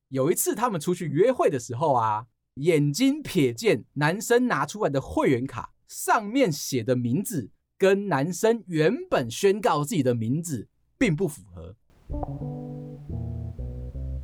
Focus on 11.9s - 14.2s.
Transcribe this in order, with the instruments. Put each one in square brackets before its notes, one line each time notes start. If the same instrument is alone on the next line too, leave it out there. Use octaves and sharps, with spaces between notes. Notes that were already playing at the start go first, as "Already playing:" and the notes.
[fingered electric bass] D1 A#1 C3 D4
C#3
D3 B3
E2 A#2
B1
C2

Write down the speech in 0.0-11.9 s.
有一次他们出去约会的时候啊，眼睛瞥见男生拿出来的会员卡上面写的名字跟男生原本宣告自己的名字并不符合，